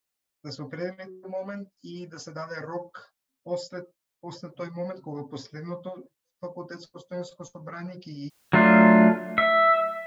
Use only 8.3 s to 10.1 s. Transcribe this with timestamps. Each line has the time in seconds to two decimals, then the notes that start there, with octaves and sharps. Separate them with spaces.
8.53 F#3 A3 D4 F4
9.38 E5